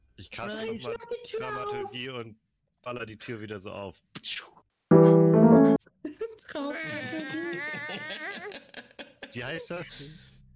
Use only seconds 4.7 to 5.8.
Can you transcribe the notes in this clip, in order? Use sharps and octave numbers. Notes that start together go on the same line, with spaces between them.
E3 G3
A3
A#3
A3 C#4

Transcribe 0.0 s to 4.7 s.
Ich kaste nochmal mach die Tür Dramaturgie und baller die Tür wieder so auf.